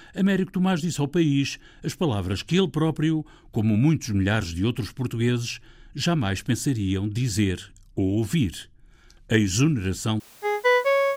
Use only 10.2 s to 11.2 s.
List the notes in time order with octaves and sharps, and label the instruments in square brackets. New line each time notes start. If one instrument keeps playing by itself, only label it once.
[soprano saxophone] G#4
B4
C#5